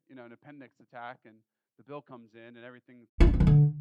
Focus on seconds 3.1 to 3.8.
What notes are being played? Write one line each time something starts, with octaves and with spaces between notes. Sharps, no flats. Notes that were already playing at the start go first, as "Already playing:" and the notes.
F4
D4
C4
D#3
D3